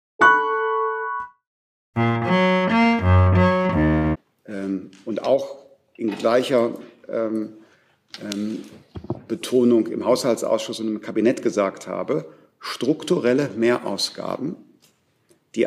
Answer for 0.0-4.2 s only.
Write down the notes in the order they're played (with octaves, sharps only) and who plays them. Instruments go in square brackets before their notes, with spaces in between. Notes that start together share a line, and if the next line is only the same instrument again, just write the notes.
[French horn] A4 [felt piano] B5 C#6 F#6
[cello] A#2
F#3
A#3
F#2
F#3
D#2